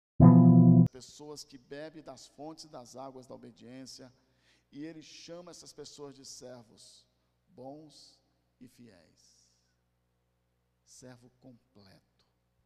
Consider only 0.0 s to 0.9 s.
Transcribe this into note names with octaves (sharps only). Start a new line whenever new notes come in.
B2 E3 F3 B3